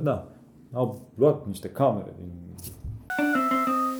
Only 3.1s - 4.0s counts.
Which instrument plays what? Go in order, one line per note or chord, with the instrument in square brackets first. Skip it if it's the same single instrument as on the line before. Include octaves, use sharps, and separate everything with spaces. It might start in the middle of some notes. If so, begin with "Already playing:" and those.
Already playing: [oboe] F#5
[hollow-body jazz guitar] D4
[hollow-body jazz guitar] C4 [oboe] E5
[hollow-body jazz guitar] C4
[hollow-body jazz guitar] C4 [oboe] D#5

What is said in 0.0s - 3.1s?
da. Au luat niște camere din